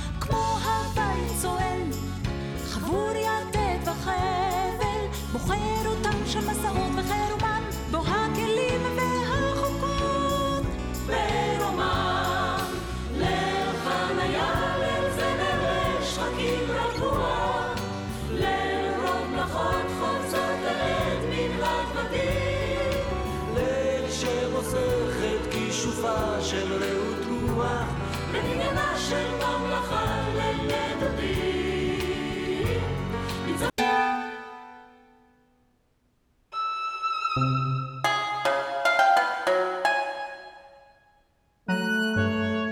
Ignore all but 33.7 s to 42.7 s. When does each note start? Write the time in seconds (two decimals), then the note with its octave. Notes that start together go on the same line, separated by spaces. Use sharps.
33.78 B3 A4 G5
36.53 E6
37.37 C3
38.04 G#4
38.45 C#3
38.85 F5
38.99 G5
39.17 B3
39.47 F#3
39.85 G#5
41.68 F#3 A3 A#5 F#6 D#7
42.16 G2 C#5